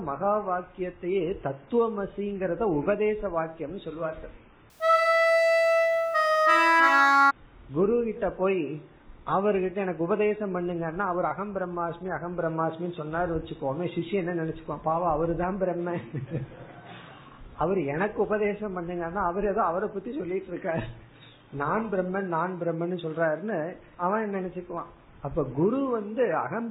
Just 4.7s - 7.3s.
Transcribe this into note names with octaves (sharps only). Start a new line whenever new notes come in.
E5
D#5
E4
C#4